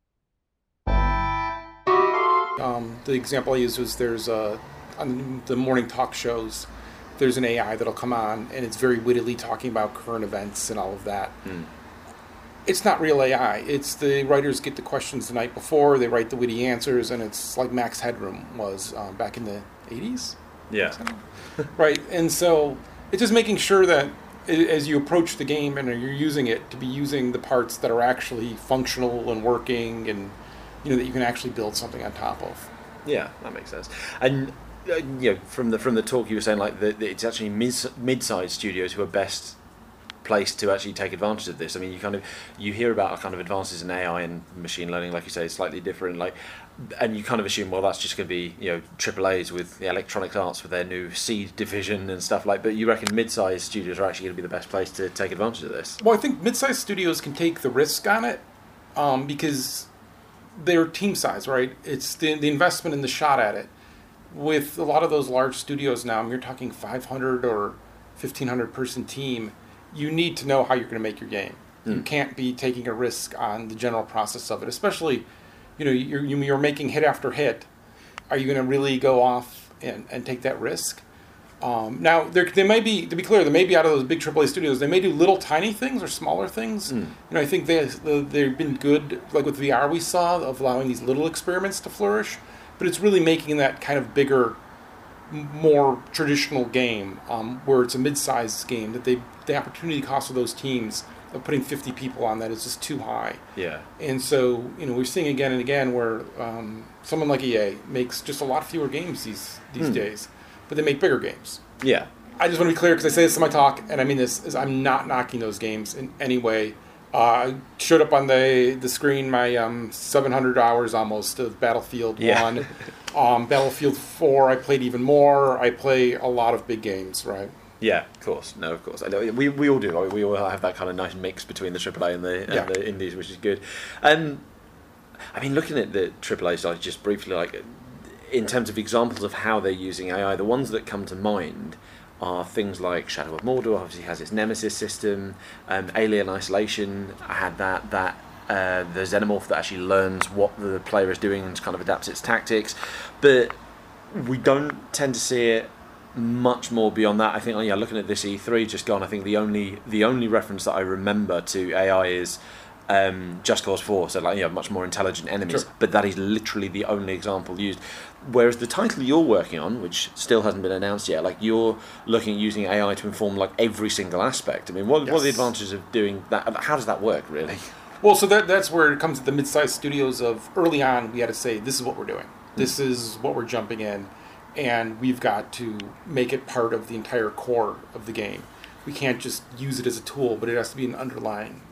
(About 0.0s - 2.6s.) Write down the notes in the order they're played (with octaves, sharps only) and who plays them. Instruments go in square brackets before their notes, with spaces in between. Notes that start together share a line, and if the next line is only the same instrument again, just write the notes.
[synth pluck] G1 [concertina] E4 G5 A5
[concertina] E4 D#5 [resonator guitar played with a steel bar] F#4 G4
[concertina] A4 F5 F6 [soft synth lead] C6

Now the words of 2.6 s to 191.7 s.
Um, the example I use was there's a on the morning talk shows. There's an AI that'll come on and it's very wittily talking about current events and all of that. Mm. It's not real AI. It's the writers get the questions the night before, they write the witty answers, and it's like Max Headroom was um, back in the 80s. Yeah. right. And so it's just making sure that as you approach the game and you're using it to be using the parts that are actually functional and working and you know that you can actually build something on top of yeah that makes sense and uh, you know from the from the talk you were saying like it's actually mid mid-sized studios who are best place to actually take advantage of this. I mean, you kind of you hear about kind of advances in AI and machine learning, like you say, it's slightly different. Like, and you kind of assume, well, that's just going to be you know triple A's with the Electronic Arts with their new Seed division and stuff like. But you reckon mid-sized studios are actually going to be the best place to take advantage of this? Well, I think mid-sized studios can take the risk on it um, because they're team size, right? It's the the investment and the shot at it. With a lot of those large studios now, I mean, you're talking 500 or 1500 person team you need to know how you're going to make your game. Mm. You hmm. can't be taking a risk on the general process of it, especially, you know, you're, you're making hit after hit. Are you going to really go off and, and take that risk? Um, now, there, they may be, to be clear, they may be out of those big AAA studios. They may do little tiny things or smaller things. Mm. You know, I think they, they've been good, like with VR we saw, of allowing these little experiments to flourish. But it's really making that kind of bigger more traditional game um, where it's a mid-sized game that they the opportunity cost of those teams putting 50 people on that is just too high. Yeah. And so, you know, we're seeing again and again where um, someone like EA makes just a lot fewer games these these hmm. days, but they make bigger games. Yeah. I just want to be clear because I say this in my talk, and I mean this is I'm not knocking those games in any way. Uh, I showed up on the the screen my um, 700 hours almost of Battlefield yeah. One, um, Battlefield Four. I played even more. I play a lot of big games, right? Yeah, of course. No, of course. I know we, we all do. I mean, we all have that kind of nice mix between the AAA and the and yeah. the indies, which is good. And I mean, looking at the AAA side, just briefly, like in terms of examples of how they're using AI, the ones that come to mind are things like Shadow of Mordor. Obviously, has its Nemesis system. Um, Alien Isolation I had that that. Uh, the xenomorph that actually learns what the player is doing and kind of adapts its tactics, but we don't tend to see it much more beyond that. I think, yeah, looking at this E3 just gone, I think the only the only reference that I remember to AI is um, Just Cause 4, so like, you yeah, much more intelligent enemies, sure. but that is literally the only example used. Whereas the title you're working on, which still hasn't been announced yet, like you're looking at using AI to inform like every single aspect. I mean, what, yes. what are the advantages of doing that? How does that work, really? Well, so that, that's where it comes to the mid-sized studios of early on, we had to say, this is what we're doing. This mm. is what we're jumping in and we've got to make it part of the entire core of the game. We can't just use it as a tool, but it has to be an underlying